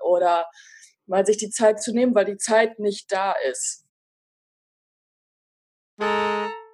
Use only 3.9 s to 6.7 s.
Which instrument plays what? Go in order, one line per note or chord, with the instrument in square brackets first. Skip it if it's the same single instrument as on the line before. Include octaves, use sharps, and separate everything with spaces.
[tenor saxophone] G#3 [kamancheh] A4 A#5